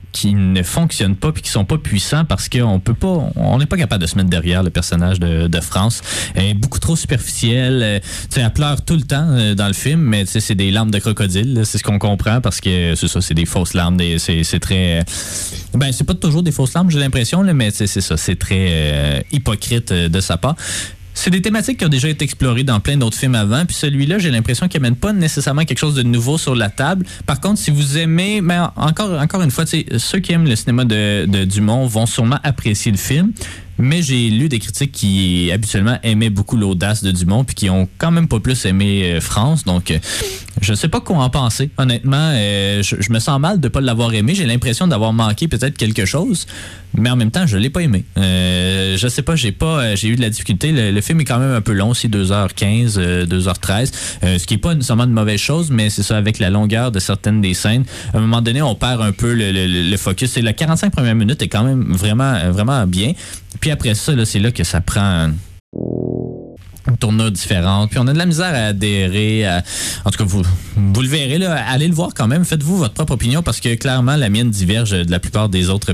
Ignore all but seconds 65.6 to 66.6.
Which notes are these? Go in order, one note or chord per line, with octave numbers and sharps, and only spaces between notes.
E1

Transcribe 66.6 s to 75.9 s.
une tournure différente. Puis on a de la misère à adhérer. En tout cas, vous, vous le verrez, là, allez le voir quand même. Faites-vous votre propre opinion parce que clairement, la mienne diverge de la plupart des autres